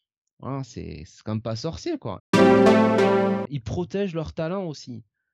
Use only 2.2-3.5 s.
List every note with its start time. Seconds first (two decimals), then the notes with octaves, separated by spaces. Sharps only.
2.33 A2 F#3 G3 C4 E4 G4
2.66 A3
2.98 G3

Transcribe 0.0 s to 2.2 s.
Voilà, c'est, quand même pas sorcier, quoi.